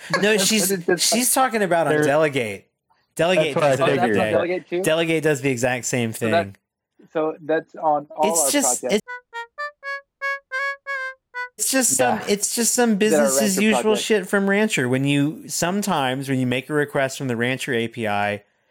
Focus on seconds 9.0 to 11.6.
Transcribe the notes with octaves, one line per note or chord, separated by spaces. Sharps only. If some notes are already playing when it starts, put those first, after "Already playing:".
B4
A#4
D5
C#5
C#5
C5
C#5
C#5
C5
B4